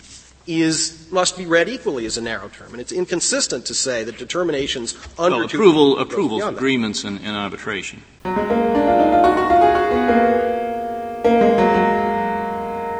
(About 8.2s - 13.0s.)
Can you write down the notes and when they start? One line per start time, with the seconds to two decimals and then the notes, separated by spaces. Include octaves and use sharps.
8.25 F#3
8.36 G#3
8.50 A#3
8.75 D4
8.87 F4
8.99 D#4
9.12 F4
9.24 F#4
9.37 F#4
9.50 F4
9.61 G#4
9.75 F#4
9.91 B3
10.08 A#3
11.24 A#3
11.41 G#3
11.58 F#3
11.74 F#3